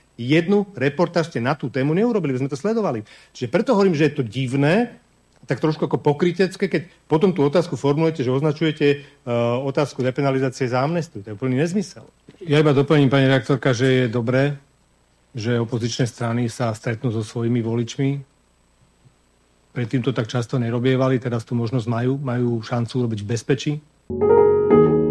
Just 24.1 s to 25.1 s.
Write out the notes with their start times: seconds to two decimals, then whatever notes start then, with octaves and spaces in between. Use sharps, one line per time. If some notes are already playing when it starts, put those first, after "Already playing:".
Already playing: F#1 F#2 C#3 G#3
24.21 G#4
24.29 A#4
24.37 G#4
24.70 D#2 D#3 F#3 G#4
24.86 G#4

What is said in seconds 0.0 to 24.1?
Jednu reportáž ste na tú tému neurobili. My sme to sledovali. Čiže preto hovorím, že je to divné, tak trošku ako pokrytecké, keď potom tú otázku formulujete, že označujete uh, otázku depenalizácie za amnestiu. To je úplný nezmysel. Ja iba doplním, pani reaktorka, že je dobré, že opozičné strany sa stretnú so svojimi voličmi. Predtým to tak často nerobievali, teraz tú možnosť majú, majú šancu robiť v bezpečí,